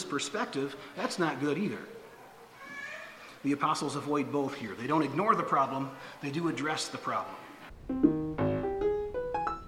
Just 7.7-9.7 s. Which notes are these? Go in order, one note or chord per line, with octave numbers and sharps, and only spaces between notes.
C4
D#3
G#1
G4
G#4
B4
G#5
E6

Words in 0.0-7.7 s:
perspective, that's not good either. The apostles avoid both here. They don't ignore the problem, they do address the problem.